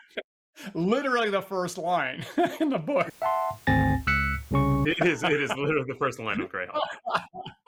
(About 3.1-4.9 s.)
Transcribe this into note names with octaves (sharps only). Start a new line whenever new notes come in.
E5 F#5 A5 C6
G#1 D2 C4 G#5 A6 A#6
C#2 E6 F#6 B6 C#7
C2 C#3 C#4 C#6